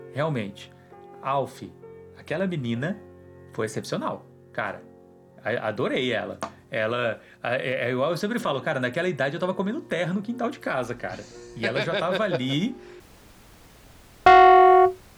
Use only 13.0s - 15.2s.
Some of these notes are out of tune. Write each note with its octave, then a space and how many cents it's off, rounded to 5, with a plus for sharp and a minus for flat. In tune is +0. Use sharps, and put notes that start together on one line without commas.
F#4 +0 F5 +0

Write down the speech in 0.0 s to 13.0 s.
Realmente. Alf, aquela menina foi excepcional. Cara, adorei ela. Ela. É, é igual eu sempre falo, cara, naquela idade eu tava comendo terra no quintal de casa, cara. E ela já tava ali,